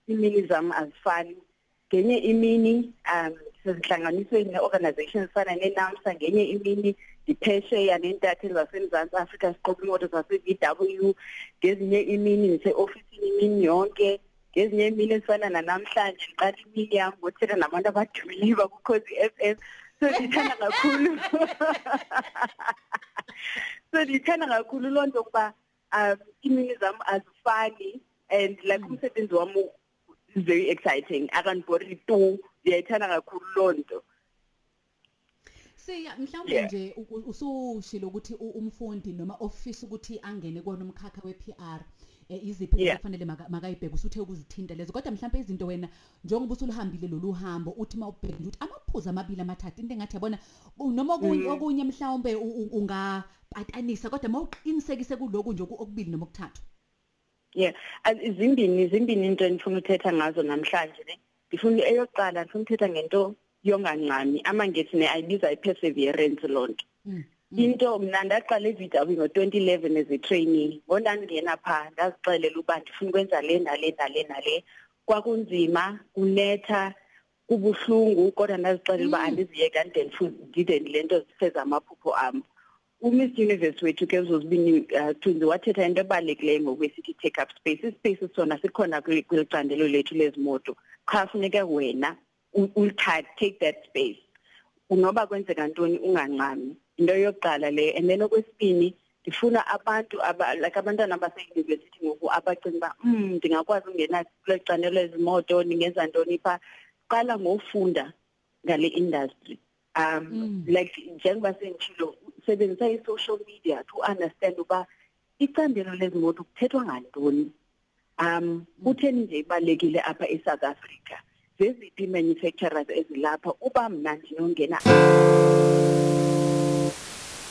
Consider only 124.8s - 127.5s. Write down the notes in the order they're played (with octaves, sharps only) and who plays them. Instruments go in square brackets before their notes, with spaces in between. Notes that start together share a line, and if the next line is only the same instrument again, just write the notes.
[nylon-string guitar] D3 F3 B3